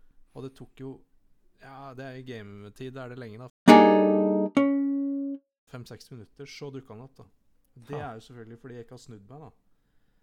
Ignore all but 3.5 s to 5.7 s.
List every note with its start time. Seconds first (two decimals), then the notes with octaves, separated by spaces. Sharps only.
3.68 G3 A#3 D4 D#4 G#4 A4
4.57 C#4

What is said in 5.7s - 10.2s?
Fem-seks minutter. Så dukka han opp, da. Det er jo selvfølgelig fordi jeg ikke har snudd meg, da.